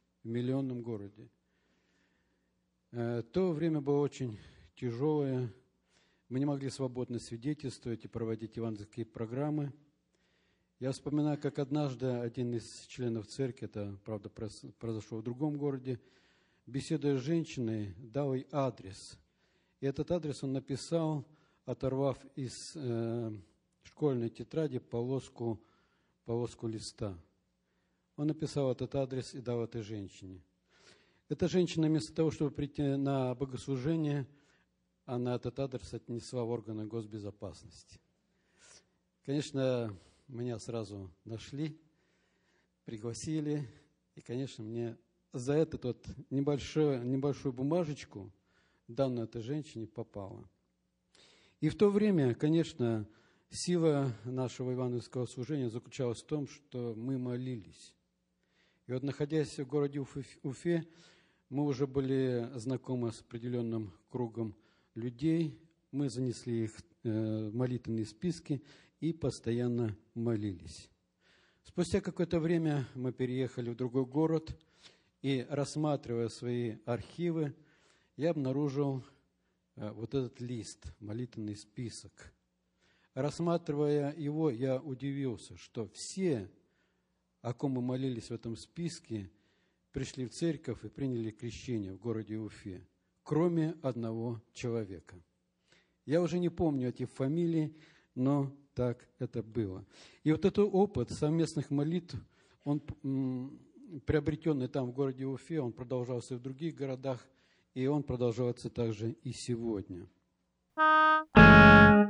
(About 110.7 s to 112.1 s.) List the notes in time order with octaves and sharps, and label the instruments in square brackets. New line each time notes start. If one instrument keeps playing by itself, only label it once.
[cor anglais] D#4
[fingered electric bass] F#1 E3 A3 [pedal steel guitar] G#3 [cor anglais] C#4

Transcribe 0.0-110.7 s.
в миллионном городе. Э, то время было очень тяжелое. Мы не могли свободно свидетельствовать и проводить евангельские программы– я вспоминаю, как однажды один из членов церкви, это, правда, произошло в другом городе, беседуя с женщиной, дал ей адрес. И этот адрес он написал, оторвав из э, школьной тетради полоску, полоску листа. Он написал этот адрес и дал этой женщине. Эта женщина вместо того, чтобы прийти на богослужение, она этот адрес отнесла в органы госбезопасности. Конечно, меня сразу нашли, пригласили, и, конечно, мне за эту вот небольшую, небольшую бумажечку, данную этой женщине, попало. И в то время, конечно, сила нашего евангельского служения заключалась в том, что мы молились. И вот находясь в городе Уфе, мы уже были знакомы с определенным кругом людей, мы занесли их э, молитвенные списки, и постоянно молились. Спустя какое-то время мы переехали в другой город, и рассматривая свои архивы, я обнаружил э, вот этот лист, молитвенный список. Рассматривая его, я удивился, что все, о ком мы молились в этом списке, пришли в церковь и приняли крещение в городе Уфе, кроме одного человека. Я уже не помню этих фамилий, но так это было. И вот этот опыт совместных молитв, он приобретенный там в городе Уфе, он продолжался в других городах, и он продолжается также и сегодня.